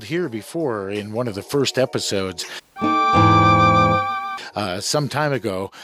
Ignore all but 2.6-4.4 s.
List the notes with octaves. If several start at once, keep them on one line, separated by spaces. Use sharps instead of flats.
A3 D#4 G5 D6
E2 G#2 E3